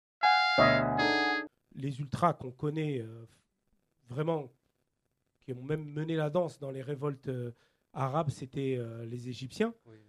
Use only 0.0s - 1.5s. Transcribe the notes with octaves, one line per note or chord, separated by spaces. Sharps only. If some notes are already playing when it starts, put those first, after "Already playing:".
F5 F#5 G#5
D2 B2 C#5 D#5 E5
D4 D#4 G#4 A4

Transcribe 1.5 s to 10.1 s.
les ultras qu'on connaît euh, vraiment, qui ont même mené la danse dans les révoltes euh, arabes, c'était les Égyptiens.